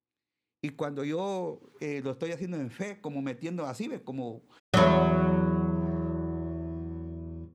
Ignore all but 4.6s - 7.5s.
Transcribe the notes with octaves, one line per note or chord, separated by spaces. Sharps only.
E2 F#3